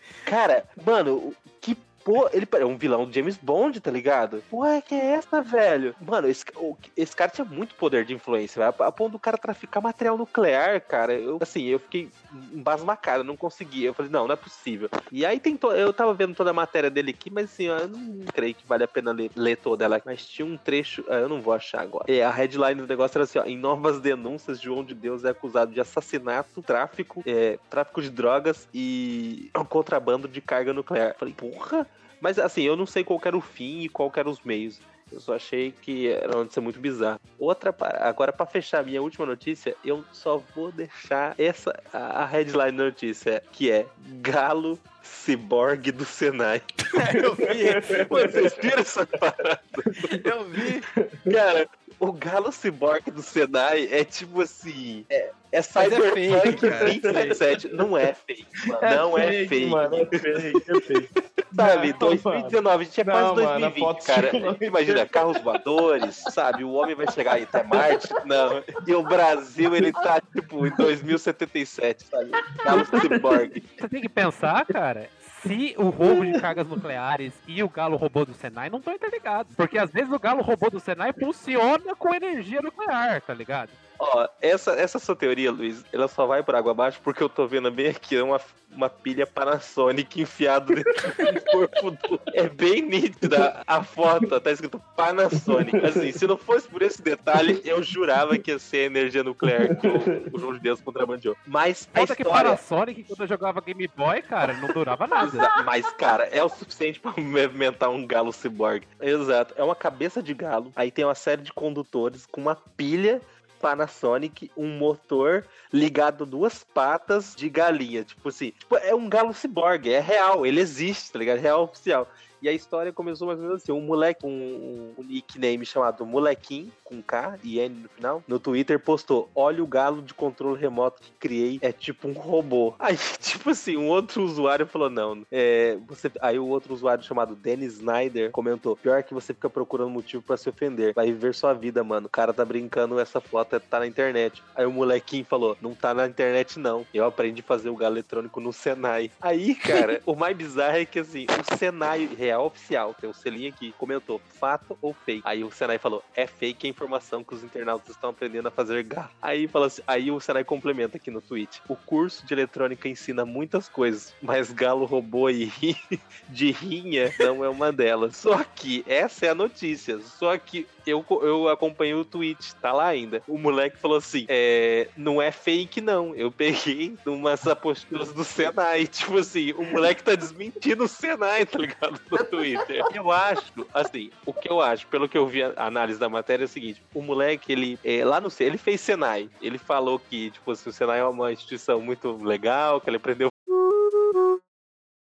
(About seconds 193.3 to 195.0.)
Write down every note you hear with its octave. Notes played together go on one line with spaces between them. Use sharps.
F#4
G#4
G#4
F#4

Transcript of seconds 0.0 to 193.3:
cara, mano, que porra. Ele é um vilão do James Bond, tá ligado? Porra, que é essa, velho? Mano, esse, esse cara tinha muito poder de influência, velho. A, ponto do cara traficar material nuclear, cara. Eu, assim, eu fiquei embasbacado, eu não conseguia. Eu falei, não, não é possível. E aí tentou, eu tava vendo toda a matéria dele aqui, mas assim, eu não creio que vale a pena ler, ler toda ela. Mas tinha um trecho, ah, eu não vou achar agora. É, a headline do negócio era assim, ó, em novas denúncias, João de Deus é acusado de assassinato, tráfico, é, tráfico de drogas e contrabando de carga nuclear. Falei, porra! Mas assim, eu não sei qual era o fim e qual eram os meios. Eu só achei que era uma notícia muito bizarra. Outra, agora pra fechar a minha última notícia, eu só vou deixar essa a a headline da notícia, que é Galo Ciborgue do Senai. Eu vi, Vocês viram essa parada? eu vi. Cara, o Galo Ciborgue do Senai é tipo assim. É, é é Cyberpunk fake, cara. 2077. Não é fake, mano. não é fake. mano. É fake, é fake. Sabe, Não, 2019, a gente é Não, quase mano, a 2020, foto cara. Imagina, carros voadores, sabe? O homem vai chegar aí até Marte. Não. E o Brasil, ele tá, tipo, em 2077, sabe? Galo Cyborg. Você tem que pensar, cara, se o roubo de cargas nucleares e o galo robô do Senai não estão interligados. Porque às vezes o galo robô do Senai funciona com energia nuclear, tá ligado? Ó, essa, essa sua teoria, Luiz, ela só vai por água abaixo porque eu tô vendo bem aqui uma, uma pilha Panasonic enfiada dentro do corpo do. É bem nítida a foto, tá escrito Panasonic. Assim, se não fosse por esse detalhe, eu jurava que ia ser energia nuclear que o, o João de Deus contrabandeou. Mas a que história. Panasonic, quando eu jogava Game Boy, cara, não durava nada. Mas, cara, é o suficiente pra movimentar um galo ciborgue. Exato. É uma cabeça de galo. Aí tem uma série de condutores com uma pilha Panasonic um motor ligado duas patas de galinha. Tipo assim, tipo, é um galo ciborgue, é real, ele existe, tá ligado? É real oficial. E a história começou mais ou menos assim: um moleque, um, um nickname chamado Molequim, com K e N no final, no Twitter postou: Olha o galo de controle remoto que criei, é tipo um robô. Aí, tipo assim, um outro usuário falou: Não, é, você. Aí o outro usuário chamado Dennis Snyder comentou: Pior que você fica procurando motivo pra se ofender. Vai viver sua vida, mano. O cara tá brincando, essa foto tá na internet. Aí o molequinho falou: Não tá na internet, não. Eu aprendi a fazer o galo eletrônico no Senai. Aí, cara, o mais bizarro é que assim, o Senai real oficial, tem um selinho aqui, comentou: fato ou fake? Aí o Senai falou: É fake a informação que os internautas estão aprendendo a fazer galo. Aí fala assim, aí o Senai complementa aqui no tweet: O curso de eletrônica ensina muitas coisas, mas galo robô e de rinha não é uma delas. Só que essa é a notícia. Só que eu, eu acompanhei o tweet, tá lá ainda. O moleque falou assim: é, não é fake, não. Eu peguei umas apostilas do Senai. Tipo assim, o moleque tá desmentindo o Senai, tá ligado? No Twitter. Eu acho, assim, o que eu acho, pelo que eu vi a análise da matéria, é o seguinte: o moleque, ele, é, lá no ele fez Senai. Ele falou que, tipo assim, o Senai é uma instituição muito legal, que ele aprendeu